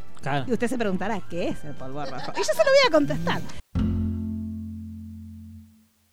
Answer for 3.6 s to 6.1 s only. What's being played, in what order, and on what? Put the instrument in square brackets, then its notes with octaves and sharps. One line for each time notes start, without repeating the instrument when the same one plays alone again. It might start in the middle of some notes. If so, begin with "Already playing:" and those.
[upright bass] F2 A3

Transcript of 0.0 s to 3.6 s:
Claro. Y usted se preguntará, ¿qué es el polvo rojo? Y yo se lo voy a contestar.